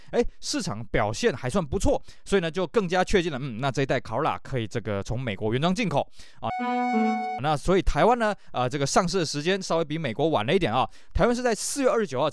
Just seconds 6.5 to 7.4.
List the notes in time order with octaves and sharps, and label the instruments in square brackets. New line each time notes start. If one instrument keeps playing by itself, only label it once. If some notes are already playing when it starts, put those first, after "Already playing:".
Already playing: [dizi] F#5
[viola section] B3
A3